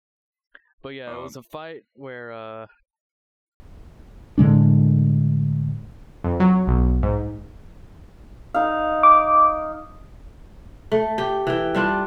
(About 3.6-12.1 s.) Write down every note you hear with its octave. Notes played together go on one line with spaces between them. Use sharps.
A2 D3 G#3 D4
F2
F#3
B1
G#2
D#4 F5
D6
A3
G4
E3 G5
G3 D4 F4